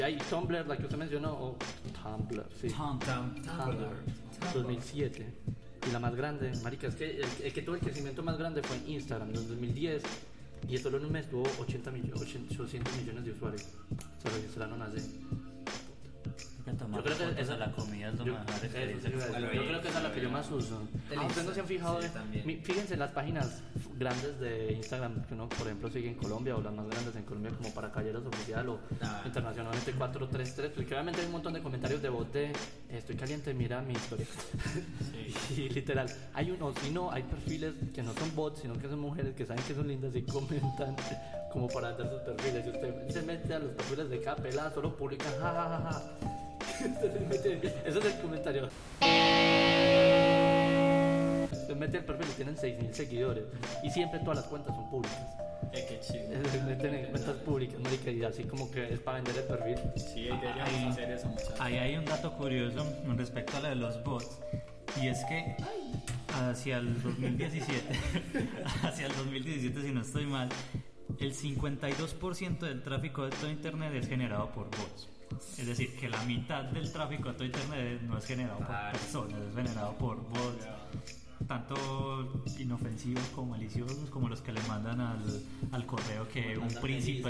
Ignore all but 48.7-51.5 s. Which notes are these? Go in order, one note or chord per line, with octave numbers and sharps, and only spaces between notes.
E3 C#4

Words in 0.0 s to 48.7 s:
Hay Tumblr, la que usted mencionó, o Tumblr, sí. Tam. Tumblr. 2007. Y la más grande, marica, es que el, que tuvo el crecimiento más grande fue en Instagram, en el 2010. Y solo en un mes tuvo 80 millones, 800 millones de usuarios. Se registraron así. Yo creo que esa, a la comida es lo yo, mejor. eso sí Yo y- creo que esa es la que yo más uso. Ah, ustedes no se han fijado. sí, de- fíjense en las páginas grandes de Instagram que uno, por ejemplo, sigue en Colombia o las más grandes en Colombia como para Caballeros Oficial o Ah. internacionalmente 433, pues que obviamente hay un montón de comentarios de bot de estoy caliente, mira mi historia. y literal, hay uno, si no, hay perfiles que no son bots, sino que son mujeres que saben que son lindas y comentan como para hacer sus perfiles. Si usted se mete a los perfiles de cada pelada, solo publican jajajaja. Usted se mete- Ese es el comentario.